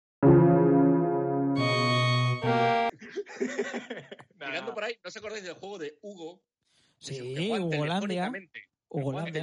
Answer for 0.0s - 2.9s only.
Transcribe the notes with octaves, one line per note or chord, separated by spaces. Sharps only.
C#3 E3 F3
B2 D#5 C#6
B2 A#3 G4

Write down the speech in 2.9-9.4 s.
Mirando por ahí, ¿no os acordáis del juego de Hugo? Sí, Hugolandia.